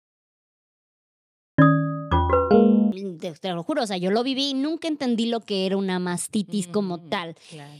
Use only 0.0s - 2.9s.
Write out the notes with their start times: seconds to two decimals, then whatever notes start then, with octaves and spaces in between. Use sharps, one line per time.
1.58 D#3 C#4 D5 D#6
2.11 E2 C#4 F4 D6
2.30 F#4 B4
2.51 G#3 A#3 F5